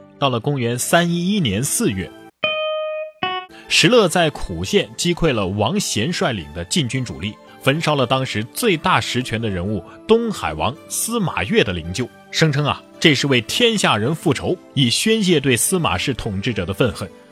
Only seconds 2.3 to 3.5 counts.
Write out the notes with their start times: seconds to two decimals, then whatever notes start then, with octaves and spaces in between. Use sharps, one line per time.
2.44 D#5
3.23 F#4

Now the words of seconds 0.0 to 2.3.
到了公元三一一年四月，